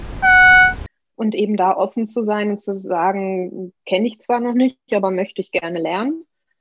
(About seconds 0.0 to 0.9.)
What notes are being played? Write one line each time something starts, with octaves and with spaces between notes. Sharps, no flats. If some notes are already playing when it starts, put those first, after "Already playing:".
F#5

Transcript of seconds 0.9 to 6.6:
und eben da offen zu sein und zu sagen, kenne ich zwar noch nicht, aber möchte ich gerne lernen.